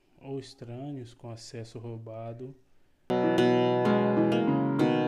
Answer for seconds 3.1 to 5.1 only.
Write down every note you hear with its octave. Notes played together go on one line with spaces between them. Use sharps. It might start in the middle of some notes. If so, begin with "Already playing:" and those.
Already playing: B2 F#3
E3
B2
G#3 C#4
E3
A#3
C#3
B2 D#3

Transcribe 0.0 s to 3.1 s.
ou estranhos com acesso roubado